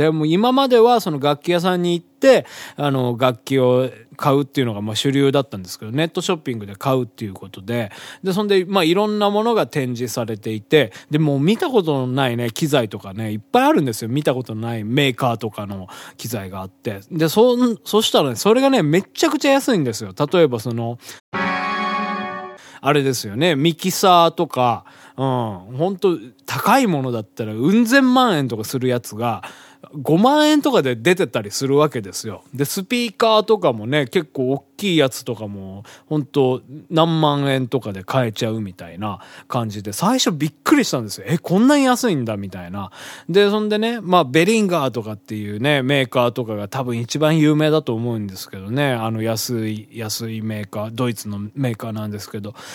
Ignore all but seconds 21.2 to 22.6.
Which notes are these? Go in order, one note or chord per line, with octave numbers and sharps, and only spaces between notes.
F#3 G#3 C#4 F#4 G4 D5 G#5 C#6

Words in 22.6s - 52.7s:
あれですよね、ミキサーとか、うん、本当高いものだったら、うん千万円とかするやつが、5万円とかで出てたりするわけですよ。で、スピーカーとかもね、結構大きいやつとかも、本当何万円とかで買えちゃうみたいな感じで、最初びっくりしたんですよ。え、こんなに安いんだみたいな。で、そんでね、まあ、ベリンガーとかっていうね、メーカーとかが多分一番有名だと思うんですけどね、あの安い、安いメーカー、ドイツのメーカーなんですけど。